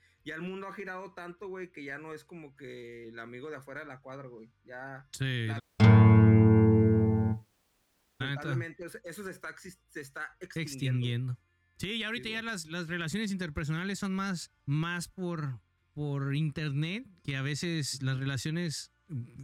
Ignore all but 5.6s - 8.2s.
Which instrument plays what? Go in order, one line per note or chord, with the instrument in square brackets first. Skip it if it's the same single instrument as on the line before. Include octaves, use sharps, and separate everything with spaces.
[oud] F#2 A2